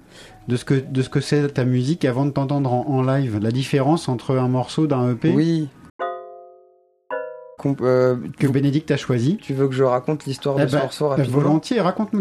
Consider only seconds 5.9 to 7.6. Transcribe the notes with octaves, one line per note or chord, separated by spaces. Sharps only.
F#4 G#4 C5 E5 F5 D#6
B4 C5 D#5 B5